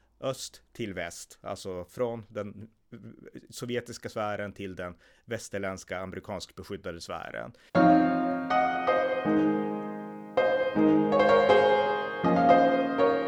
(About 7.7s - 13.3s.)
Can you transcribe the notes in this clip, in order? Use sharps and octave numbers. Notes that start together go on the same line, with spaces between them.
F3 C4 D#4 C#5 F5
D#5 F#5
C5 D#5
D#3 G#3 D#4
C5 D#5
D#3 G#3 D#4
C#5
C5
A#4 C#5
G#4 C5
F3 A#3 C#4 D#5
F5
C5 D#5
A#4 C#5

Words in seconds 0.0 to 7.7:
öst till väst, alltså från den sovjetiska sfären till den västerländska amerikansk beskyddade sfären.